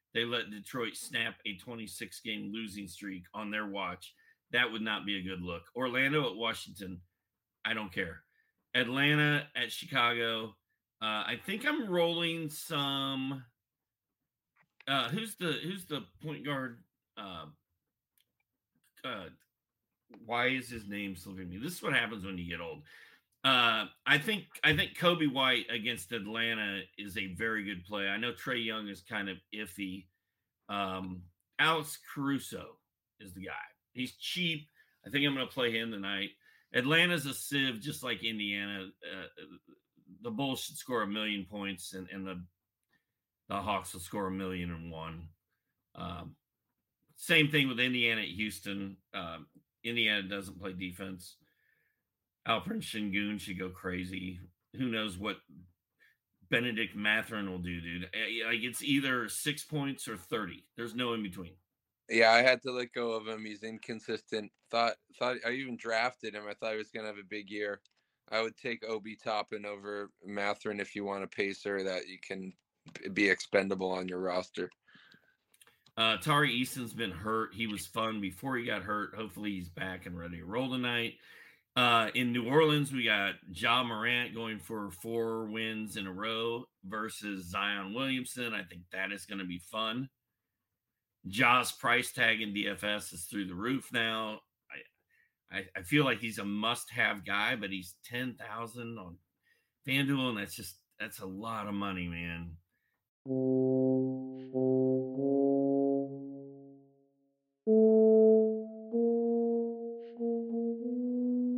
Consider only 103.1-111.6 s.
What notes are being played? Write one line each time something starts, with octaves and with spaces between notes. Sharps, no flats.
C3
C3
C#3
A3
A#3
A#3
A#3
B3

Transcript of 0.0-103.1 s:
they let Detroit snap a 26 game losing streak on their watch. That would not be a good look. Orlando at Washington, I don't care. Atlanta at Chicago. Uh, I think I'm rolling some. Uh, who's the who's the point guard? Uh, uh, why is his name slipping me? This is what happens when you get old. Uh, I think I think Coby White against Atlanta is a very good play. I know Trae Young is kind of iffy. Um, Alex Caruso is the guy. He's cheap. I think I'm going to play him tonight. Atlanta's a sieve, just like Indiana. Uh, the Bulls should score a million points, and, and the the Hawks will score a million and one. Um, same thing with Indiana at Houston. Um, Indiana doesn't play defense. Alperen Sengun should go crazy. Who knows what Bennedict Mathurin will do, dude? Eh, like it's either six points or thirty. There's no in between. Yeah, I had to let go of him. He's inconsistent. Thought thought I even drafted him. I thought he was gonna have a big year. I would take Obi Toppin over Mathurin if you want a pacer that you can be expendable on your roster. Uh, Tari Eason's been hurt. He was fun before he got hurt. Hopefully, he's back and ready to roll tonight. Uh, in New Orleans, we got Ja Morant going for four wins in a row versus Zion Williamson. I think that is going to be fun. Ja's price tag in DFS is through the roof now. I, I, I feel like he's a must-have guy, but he's ten thousand on FanDuel, and that's just that's a lot of money, man.